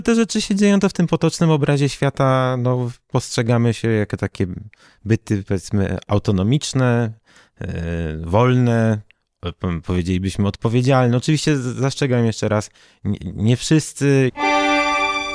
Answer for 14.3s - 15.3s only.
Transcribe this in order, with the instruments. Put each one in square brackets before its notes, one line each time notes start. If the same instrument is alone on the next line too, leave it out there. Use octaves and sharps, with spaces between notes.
[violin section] D4 G4 D6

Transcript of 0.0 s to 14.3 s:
te rzeczy się dzieją, to w tym potocznym obrazie świata no, postrzegamy się jako takie byty, powiedzmy, autonomiczne, yy, wolne, powiedzielibyśmy odpowiedzialny. Oczywiście zastrzegam jeszcze raz, nie, nie, wszyscy